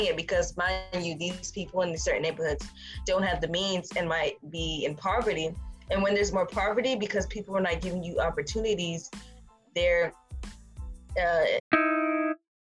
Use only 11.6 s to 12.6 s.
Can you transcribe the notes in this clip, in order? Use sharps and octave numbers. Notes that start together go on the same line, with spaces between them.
D#4 E4